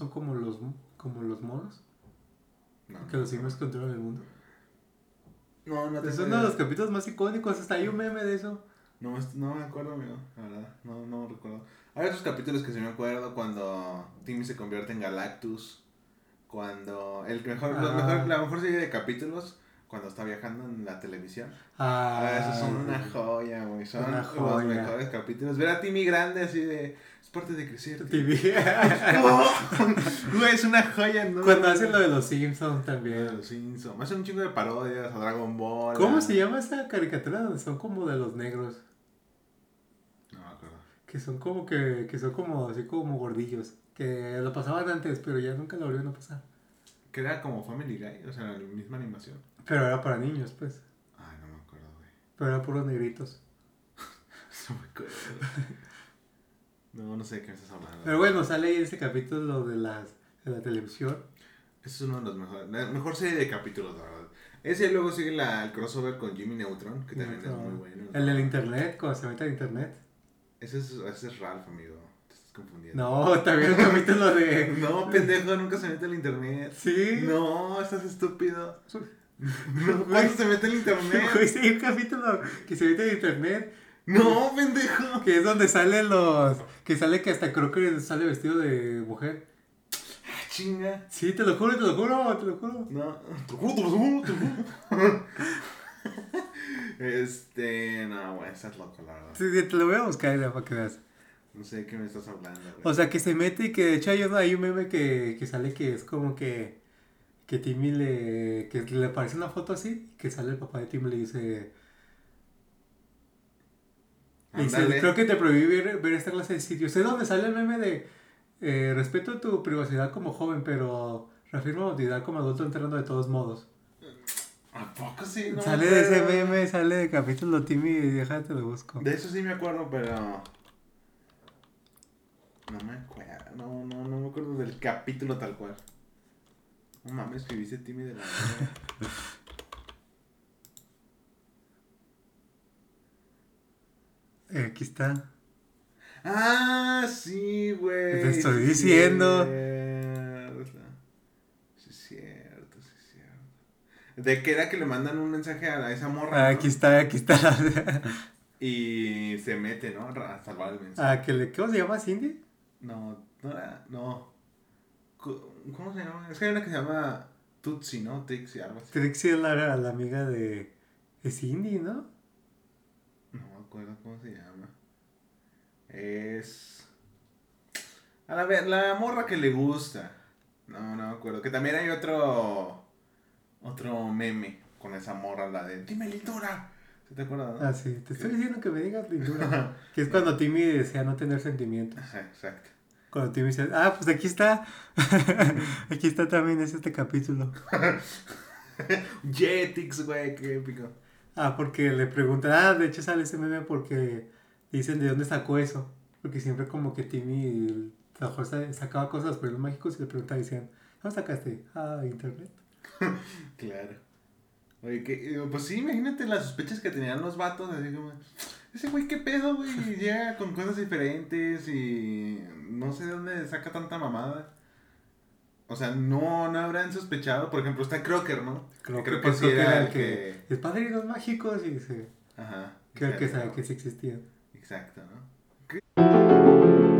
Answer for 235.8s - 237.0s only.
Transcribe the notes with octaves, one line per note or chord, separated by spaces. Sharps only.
F3 E4 F#4
A3 F4 G4
C#3 F#4 G#4
C#3 G4 A4
F3
A3
A4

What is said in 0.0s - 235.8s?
son como los como los monos? No, Que los simios controlan el mundo. No, no te Es uno de los capítulos más icónicos, hasta hay un meme de eso. No, no me acuerdo, amigo, la verdad, no, no recuerdo. Hay otros capítulos que sí me acuerdo cuando Timmy se convierte en Galactus, cuando el mejor, los mejor- la mejor serie de capítulos cuando está viajando en la televisión. Ah, Ah, esos son una joya, güey, son Una los mejores capítulos. Ver a Timmy grande así de, es parte de crecer. tío". TV. Güey, es una joya, ¿no? Cuando hacen lo de los Simpsons De también. los Simpsons. Hacen un chingo de parodias a Dragon Ball. ¿Cómo se llama esa caricatura donde son como de los negros? Que son como que, que son como así como gordillos. Que lo pasaban antes, pero ya nunca lo volvieron a pasar. Que era como Family Guy, o sea, la misma animación. Pero era para niños, pues. Ay, no me acuerdo, güey. Pero era puros negritos. No me acuerdo. No, no sé de qué me estás hablando. Pero bueno, sale ahí ese capítulo de, las, de la televisión. Ese es uno de los mejores. La mejor serie de capítulos, la verdad. Ese luego sigue la, el crossover con Jimmy Neutron, que también es muy bueno. El del internet, cuando se mete al internet. Ese es, ese es Ralph, amigo. Te estás confundiendo. No, también el capítulo de. No, pendejo, nunca se mete al internet. Sí. No, estás estúpido. No, ¿Cuándo se mete al internet? Güey, sí, hay un capítulo que se mete en internet. No, pendejo. Que es donde salen los. Que sale que hasta que sale vestido de mujer. Ah, Chinga. Sí, te lo juro, te lo juro, te lo juro. No, te lo juro, te lo juro, te lo juro. Este, no, güey, estás loco, la verdad. Sí, te lo voy a buscar ya para que veas. No sé de qué me estás hablando, güey. O sea, que se mete y que de hecho hay un, hay un meme que, que sale que es como que, que Timmy le, que le aparece una foto así, que sale el papá de Timmy y le dice, le dice, creo que te prohibí ver, ver esta clase de sitios. Es donde sale el meme de, eh, respeto tu privacidad como joven, pero reafirmo mi identidad como adulto entrando de todos modos. ¿A poco sí? No sale de ese meme, sale de capítulo Timmy y déjate lo busco. De eso sí me acuerdo, pero. No me acuerdo. No, no, no me acuerdo del capítulo tal cual. No mames, escribiste Timmy de la aquí está. Ah, sí, güey. Te estoy diciendo. Sí, es cierto, sí, es cierto. De que era que le mandan un mensaje a esa morra. Ah, ¿no? aquí está, aquí está. Y se mete, ¿no? A salvar el mensaje. ah, que le, ¿cómo se llama Cindy? No, no era. No. ¿Cómo se llama? Es que hay una que se llama Tutsi, ¿no? Trixie, algo así. Trixie es la, la amiga de, de Cindy, ¿no? No me acuerdo cómo se llama. Es. A la ver, la morra que le gusta. No, no me acuerdo. Que también hay otro. Otro meme con esa morra, la de. Dime lindura. ¿Se te acuerdas? no? Ah, sí, te estoy diciendo que me digas lindura. que es cuando Timmy desea no tener sentimientos. Ajá, exacto. Cuando Timmy dice, ah, pues aquí está. aquí está también, es este capítulo. Jetix, güey, qué épico. Ah, porque le preguntan, ah, de hecho sale ese meme porque dicen de dónde sacó eso. Porque siempre como que Timmy sacaba cosas de los mágicos y le preguntaban y decían, ¿dónde sacaste? Ah, internet. Claro. Oye, que, eh, pues sí, imagínate las sospechas que tenían los vatos, así como, ese güey, qué pedo, güey, llega con cosas diferentes y no sé de dónde saca tanta mamada. O sea, no, no habrán sospechado, por ejemplo, está Crocker, ¿no? Creo, Creo que, sí creo era el que... Es padrinos mágicos y dice, Ajá. el que sabe que sí existían. Exacto, ¿no?